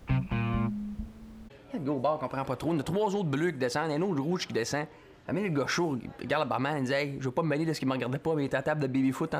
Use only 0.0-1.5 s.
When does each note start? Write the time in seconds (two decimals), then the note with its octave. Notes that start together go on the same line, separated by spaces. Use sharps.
0.09 C3 F#3
0.31 A#2 G3
0.54 G#3
0.98 A3